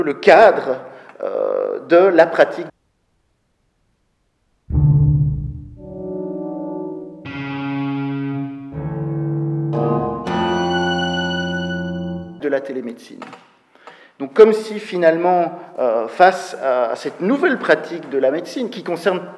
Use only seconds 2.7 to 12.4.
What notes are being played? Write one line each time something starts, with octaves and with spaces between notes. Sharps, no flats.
D#1 C2 D3
E3 F#3 D4 D#4
C#3
A1 D2
A#2 G#3 B3
F2 A2 F#6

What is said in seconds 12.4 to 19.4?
de la télémédecine. Donc comme si finalement, euh, face à cette nouvelle pratique de la médecine qui concerne